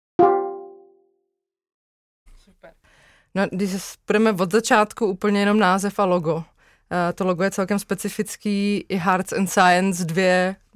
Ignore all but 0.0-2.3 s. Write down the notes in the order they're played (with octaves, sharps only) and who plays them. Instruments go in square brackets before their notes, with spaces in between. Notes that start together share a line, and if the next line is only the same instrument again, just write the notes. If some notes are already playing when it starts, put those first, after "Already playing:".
[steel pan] F4 G4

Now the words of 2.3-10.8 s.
Super. No, když půjdeme od začátku, úplně jenom název a logo. Uh, to logo je celkem specifický, i Hearts and Science, dvě